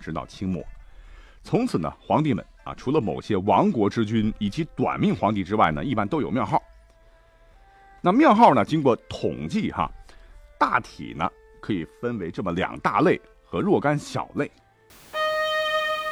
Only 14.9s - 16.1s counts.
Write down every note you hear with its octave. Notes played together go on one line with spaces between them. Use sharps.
D#5